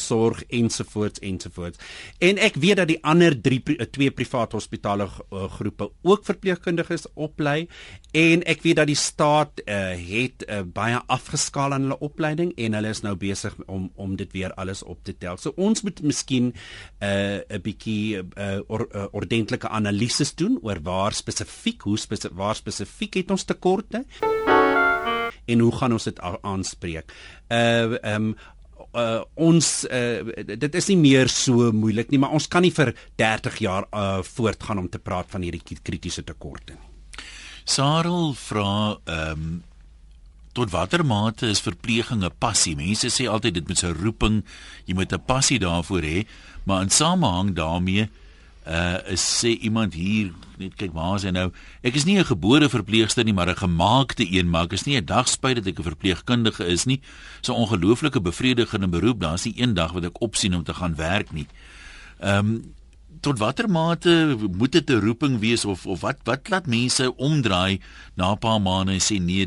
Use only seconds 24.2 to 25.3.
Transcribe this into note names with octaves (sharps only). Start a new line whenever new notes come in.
A4
C#4 D#4 F#4 A4
F5
A#3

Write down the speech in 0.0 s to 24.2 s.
sorg ensovoorts ensovoorts. En ek weet dat die ander 3 twee privaat hospitale uh, groepe ook verpleegkundiges oplei en ek weet dat die staat uh, het uh, baie afgeskaal aan hulle opleiding en hulle is nou besig om om dit weer alles op te tel. So ons moet miskien 'n uh, bietjie uh, or, uh, ordentlike analises doen oor waar spesifiek hoe spesifiek waar spesifiek het ons tekorte